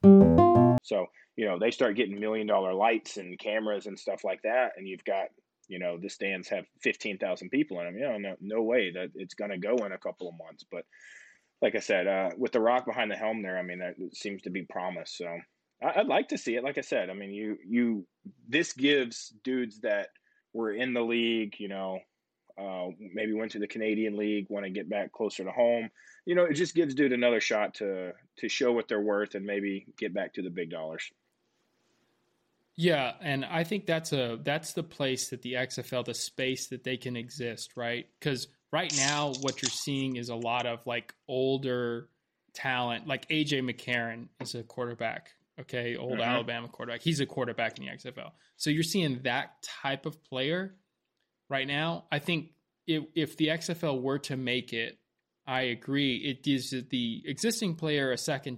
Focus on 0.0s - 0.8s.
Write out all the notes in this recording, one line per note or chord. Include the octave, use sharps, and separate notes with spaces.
G3
E2
F4
B2